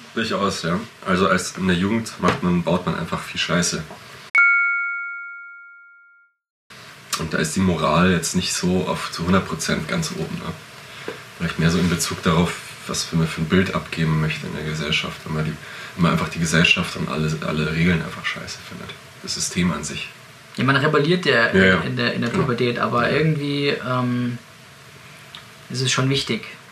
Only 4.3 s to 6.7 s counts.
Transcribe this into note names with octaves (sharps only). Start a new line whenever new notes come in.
F6 C#7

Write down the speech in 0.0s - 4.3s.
Durchaus, ja. Also als in der Jugend macht man, baut man einfach viel Scheiße.